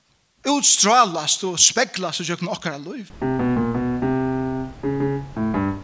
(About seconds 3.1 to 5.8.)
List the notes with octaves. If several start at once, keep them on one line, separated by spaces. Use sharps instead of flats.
C3
B2
A#2
B2
C3
C#3
C#3
A2
G2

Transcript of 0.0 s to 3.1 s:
utstrålast og speglast i okkar liv.